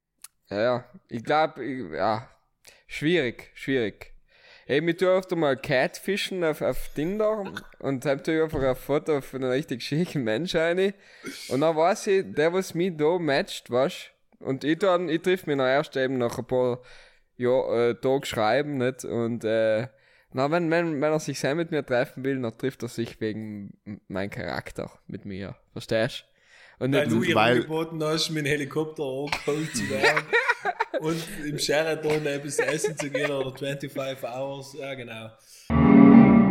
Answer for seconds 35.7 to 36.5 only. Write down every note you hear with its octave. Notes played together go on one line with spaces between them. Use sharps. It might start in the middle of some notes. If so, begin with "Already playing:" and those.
Already playing: D#2 C#3 E3
G3
G3